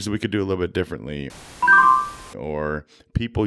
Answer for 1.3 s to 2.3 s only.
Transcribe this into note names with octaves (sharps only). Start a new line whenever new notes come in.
B5
G6
D6
C6
D6